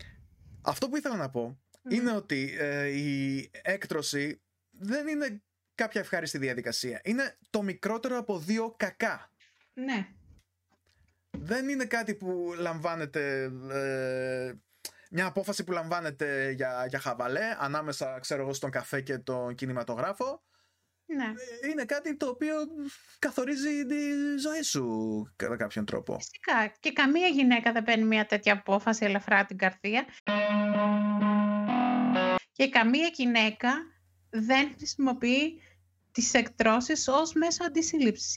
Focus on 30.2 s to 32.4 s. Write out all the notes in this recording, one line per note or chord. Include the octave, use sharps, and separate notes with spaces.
G#3 D#5
G#3
G#3
B3
F#3 C#5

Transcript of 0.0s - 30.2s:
Αυτό που ήθελα να πω είναι ότι ε, η έκτρωση δεν είναι κάποια ευχάριστη διαδικασία. Είναι το μικρότερο από δύο κακά. Ναι. Δεν είναι κάτι που λαμβάνεται... Ε, μια απόφαση που λαμβάνεται για, για χαβαλέ ανάμεσα, ξέρω εγώ, στον καφέ και τον κινηματογράφο ναι. Ε, είναι κάτι το οποίο καθορίζει τη ζωή σου κατά κάποιον τρόπο. Φυσικά. Και καμία γυναίκα δεν παίρνει μια τέτοια απόφαση ελαφρά την καρδία